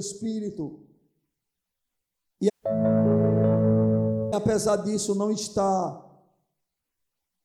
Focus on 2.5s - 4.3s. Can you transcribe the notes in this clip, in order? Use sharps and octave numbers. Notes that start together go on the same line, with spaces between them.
A2 E3 A3 C#5 E5
C#5 E5
G#4
A4 C#5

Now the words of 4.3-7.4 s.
apesar disso não estar